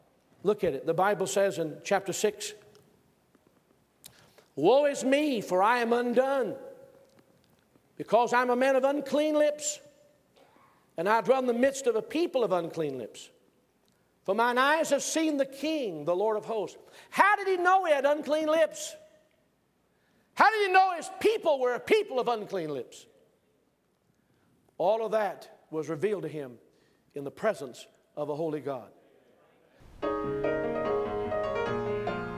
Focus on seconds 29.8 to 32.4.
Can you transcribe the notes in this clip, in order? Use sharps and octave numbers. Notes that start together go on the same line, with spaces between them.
D#4 G#4 C#5
C#3
D#4 A#4 D#5
A#3
D#5
G#2 G#4 C#5
G#2
G#2
D#5
G#2 C#5
A#4
A#2 G#4
G#3
F3 F4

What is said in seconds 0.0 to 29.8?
Look at it. The Bible says in chapter 6 Woe is me, for I am undone, because I'm a man of unclean lips, and I dwell in the midst of a people of unclean lips. For mine eyes have seen the King, the Lord of hosts. How did he know he had unclean lips? How did he know his people were a people of unclean lips? All of that was revealed to him in the presence of a holy God.